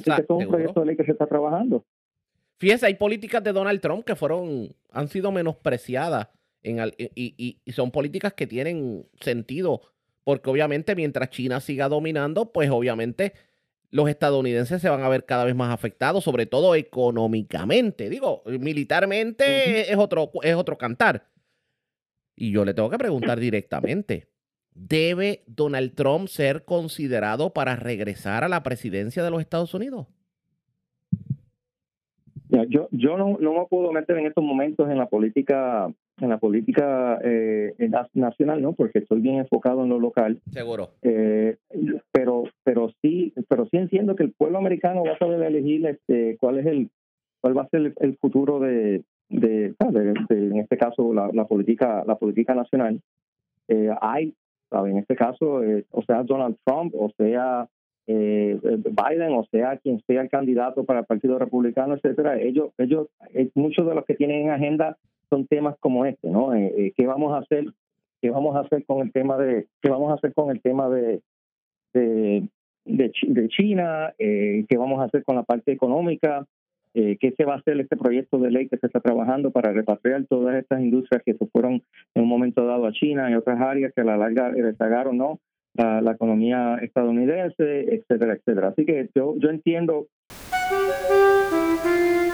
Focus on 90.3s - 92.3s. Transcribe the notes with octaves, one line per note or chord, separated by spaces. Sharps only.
F#5
G4
C#5
G4
E4
F4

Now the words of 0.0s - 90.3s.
Así que es un proyecto de ley que se está trabajando. Fíjese, hay políticas de Donald Trump que fueron, han sido menospreciadas en, y, son políticas que tienen sentido, porque obviamente mientras China siga dominando, pues obviamente los estadounidenses se van a ver cada vez más afectados, sobre todo económicamente. Digo, militarmente es, otro, es otro cantar. Y yo le tengo que preguntar directamente, ¿debe Donald Trump ser considerado para regresar a la presidencia de los Estados Unidos? yo yo no, no me puedo meter en estos momentos en la política en la política eh, nacional, ¿no? Porque estoy bien enfocado en lo local. Seguro. Eh, pero pero sí pero sí entiendo que el pueblo americano va a saber elegir este cuál es el cuál va a ser el, futuro de, de, en este caso la, la política la política nacional. Eh, hay, ¿sabe? En este caso, eh, o sea Donald Trump, o sea eh, Biden o sea quien sea el candidato para el Partido Republicano, etcétera, ellos, ellos, eh, muchos de los que tienen en agenda son temas como este, ¿no? Eh, eh, ¿Qué vamos a hacer? ¿Qué vamos a hacer con el tema de, qué vamos a hacer con el tema de, de, de, China? Eh, ¿Qué vamos a hacer con la parte económica? Eh, ¿Qué se va a hacer este proyecto de ley que se está trabajando para repatriar todas estas industrias que se fueron en un momento dado a China y otras áreas que a la larga rezagaron, ¿no? la, economía estadounidense, etcétera, etcétera. Así que yo, yo entiendo